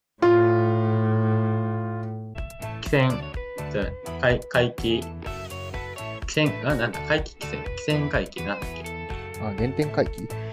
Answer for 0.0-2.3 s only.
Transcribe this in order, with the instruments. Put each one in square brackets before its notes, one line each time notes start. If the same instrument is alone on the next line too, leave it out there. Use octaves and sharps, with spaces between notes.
[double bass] A2 [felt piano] F4